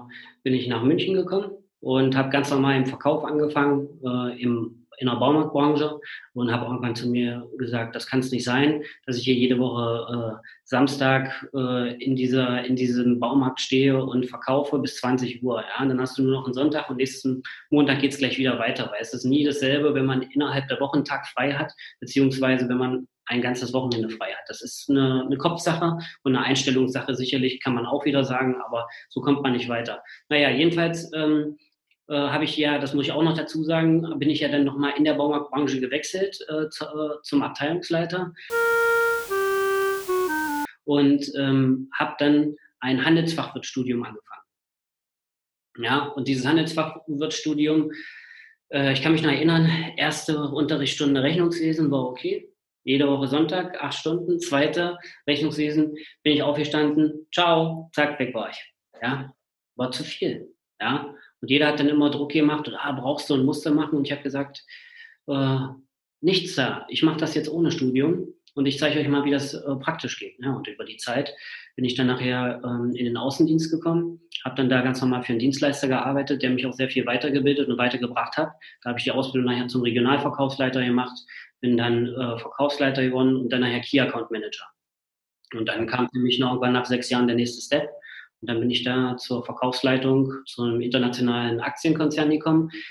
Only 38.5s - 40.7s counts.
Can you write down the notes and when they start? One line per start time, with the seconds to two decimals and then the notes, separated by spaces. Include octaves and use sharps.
38.51 A#4
39.30 G4
40.08 F#4
40.28 D#4
40.48 D4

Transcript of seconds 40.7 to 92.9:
und ähm, habe dann ein Handelsfachwirtstudium angefangen. Ja, und dieses Handelsfachwirtstudium, äh, ich kann mich noch erinnern, erste Unterrichtsstunde Rechnungswesen war okay. Jede Woche Sonntag, acht Stunden. Zweite Rechnungswesen bin ich aufgestanden. Ciao, zack, weg war ich. Ja, war zu viel. Ja, und jeder hat dann immer Druck gemacht und ah, brauchst du ein Muster machen. Und ich habe gesagt, äh, nichts da. Ich mache das jetzt ohne Studium und ich zeige euch mal, wie das äh, praktisch geht. Ja, und über die Zeit bin ich dann nachher ähm, in den Außendienst gekommen, habe dann da ganz normal für einen Dienstleister gearbeitet, der mich auch sehr viel weitergebildet und weitergebracht hat. Da habe ich die Ausbildung nachher zum Regionalverkaufsleiter gemacht, bin dann äh, Verkaufsleiter geworden und dann nachher Key Account Manager. Und dann kam für mich noch irgendwann nach sechs Jahren der nächste Step. Und dann bin ich da zur Verkaufsleitung zu einem internationalen Aktienkonzern gekommen,